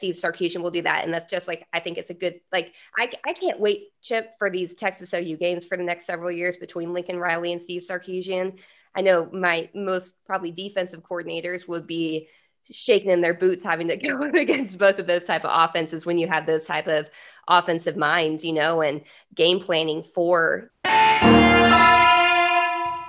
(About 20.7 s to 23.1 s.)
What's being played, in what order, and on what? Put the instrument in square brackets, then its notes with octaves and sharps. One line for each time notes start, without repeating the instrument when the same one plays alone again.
[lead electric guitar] F#4 A4
[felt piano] D#2 A#2 [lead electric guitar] F4
[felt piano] B5 E6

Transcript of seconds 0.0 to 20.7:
Steve Sarkisian will do that. And that's just like, I think it's a good, like, I, I can't wait, Chip, for these Texas OU games for the next several years between Lincoln Riley and Steve Sarkisian. I know my most probably defensive coordinators would be shaking in their boots having to go against both of those type of offenses when you have those type of offensive minds you know and game planning for